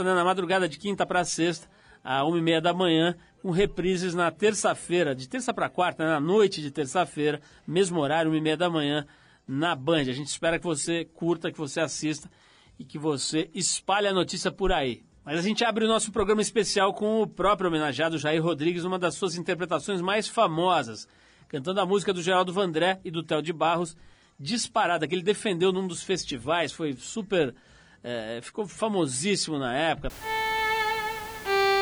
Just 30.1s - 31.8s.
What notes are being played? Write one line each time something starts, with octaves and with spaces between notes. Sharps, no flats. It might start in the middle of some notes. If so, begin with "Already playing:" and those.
A4
G4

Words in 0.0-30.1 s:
né, na madrugada de quinta para sexta, às uma e meia da manhã, com reprises na terça-feira, de terça para quarta, né, na noite de terça-feira, mesmo horário, uma e meia da manhã, na Band. A gente espera que você curta, que você assista e que você espalhe a notícia por aí. Mas a gente abre o nosso programa especial com o próprio homenageado Jair Rodrigues, uma das suas interpretações mais famosas, cantando a música do Geraldo Vandré e do Theo de Barros, disparada, que ele defendeu num dos festivais, foi super. É, ficou famosíssimo na época.